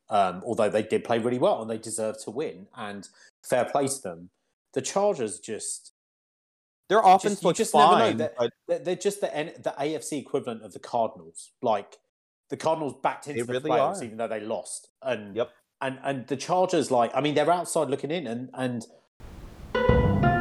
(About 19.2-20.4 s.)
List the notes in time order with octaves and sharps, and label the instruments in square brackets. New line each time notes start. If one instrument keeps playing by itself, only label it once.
[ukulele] B4
[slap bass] A#1 C#3 [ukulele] B4
[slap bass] G2 D3 E3
[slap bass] C3 A#3 [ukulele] F4